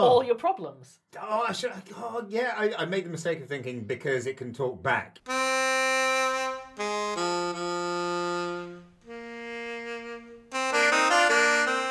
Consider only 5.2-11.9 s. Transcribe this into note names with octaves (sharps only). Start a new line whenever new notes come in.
C4
G#3
F3
F3
A#3
C4
A#3 D4
C4 D#4
D4 F4
A#3 D4
C4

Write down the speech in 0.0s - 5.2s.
all your problems. Oh, I should. Oh, yeah. I, I made the mistake of thinking because it can talk back.